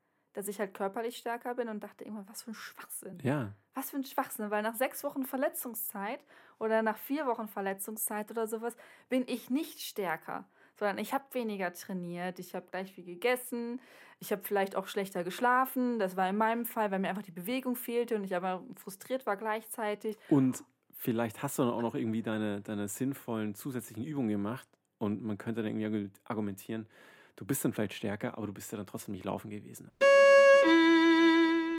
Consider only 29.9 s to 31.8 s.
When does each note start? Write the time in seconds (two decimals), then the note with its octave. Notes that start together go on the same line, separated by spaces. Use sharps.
30.01 C#5
30.66 E4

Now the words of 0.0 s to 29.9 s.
dass ich halt körperlich stärker bin und dachte immer, was für ein Schwachsinn. Ja, Was für ein Schwachsinn, weil nach sechs Wochen Verletzungszeit oder nach vier Wochen Verletzungszeit oder sowas bin ich nicht stärker, sondern ich habe weniger trainiert, ich habe gleich viel gegessen, ich habe vielleicht auch schlechter geschlafen. Das war in meinem Fall, weil mir einfach die Bewegung fehlte und ich aber frustriert war gleichzeitig. und vielleicht hast du dann auch noch irgendwie deine, deine sinnvollen zusätzlichen Übungen gemacht und man könnte dann irgendwie argumentieren, du bist dann vielleicht stärker, aber du bist ja dann trotzdem nicht laufen gewesen.